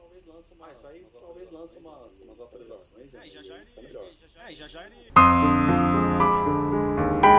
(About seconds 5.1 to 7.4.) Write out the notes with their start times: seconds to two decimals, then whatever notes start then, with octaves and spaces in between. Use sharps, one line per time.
5.16 F2 C6 D#6
5.42 D3
5.68 F3
5.94 G#3
6.20 G#3 B5 D6
6.46 D3
6.72 G#3
6.97 D#2
7.23 G#3 G5 B5